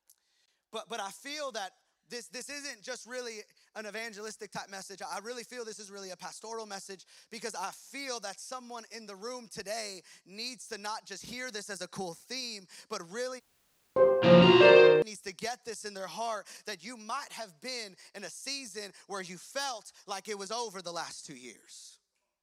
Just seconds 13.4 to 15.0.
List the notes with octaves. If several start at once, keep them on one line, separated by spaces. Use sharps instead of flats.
G4 C5
C#3 F3 A#3 E4
B1 C#4 F4 F#4 A#5
D#3 F#4 A#4 C5 D5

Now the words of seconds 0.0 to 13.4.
but, but I feel that this, this isn't just really an evangelistic type message. I really feel this is really a pastoral message because I feel that someone in the room today needs to not just hear this as a cool theme, but really